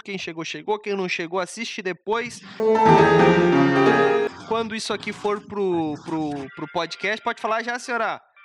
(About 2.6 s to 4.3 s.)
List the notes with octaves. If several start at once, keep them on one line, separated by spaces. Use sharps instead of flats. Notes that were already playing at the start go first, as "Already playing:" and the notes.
Already playing: A3
A4
E2 G4
G#4
F3 G4
C#3
G4
A#3 G#4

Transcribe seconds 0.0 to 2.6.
Quem chegou, chegou. Quem não chegou, assiste depois.